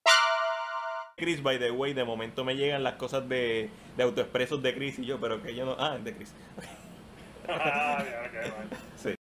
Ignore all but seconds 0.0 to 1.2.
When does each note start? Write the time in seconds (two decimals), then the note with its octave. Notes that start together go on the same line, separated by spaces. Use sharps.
0.06 E5 A#5 C6 D6 F6 F#6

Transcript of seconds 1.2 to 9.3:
Chris, by the way, de momento me llegan las cosas de, de autoexpresos de Chris y yo, pero que yo no, ah, es de Chris. Ah. Sí.